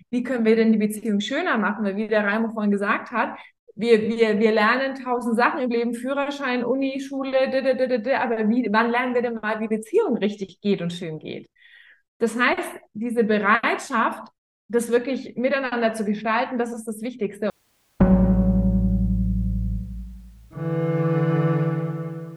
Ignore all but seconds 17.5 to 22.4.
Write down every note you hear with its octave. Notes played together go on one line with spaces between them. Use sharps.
A1 F#3 G3
D3 E3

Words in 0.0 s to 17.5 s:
wie können wir denn die Beziehung schöner machen, weil wie der Raimo vorhin gesagt hat, wir, wir, wir lernen tausend Sachen im Leben, Führerschein, Uni, Schule, aber wie, wann lernen wir denn mal, wie Beziehung richtig geht und schön geht? Das heißt, diese Bereitschaft, das wirklich miteinander zu gestalten, das ist das Wichtigste.